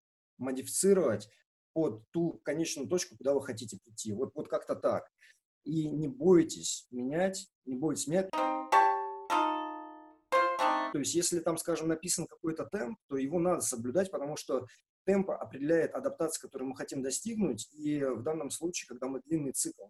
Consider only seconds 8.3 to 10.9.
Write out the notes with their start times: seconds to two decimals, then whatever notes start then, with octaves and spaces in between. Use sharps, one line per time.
8.33 C4 D#4
8.72 G4 C#5 A5
9.30 D#4 F4 A4
10.32 F4 C5
10.59 A3 C4 D4 D#4